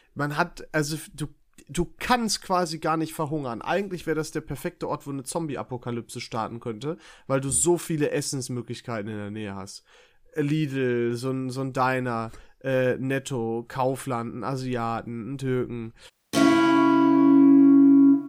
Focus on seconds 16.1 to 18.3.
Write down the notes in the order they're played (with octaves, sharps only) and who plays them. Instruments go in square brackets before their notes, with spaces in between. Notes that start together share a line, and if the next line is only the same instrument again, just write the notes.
[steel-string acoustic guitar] C#3 C#4 E4 F#4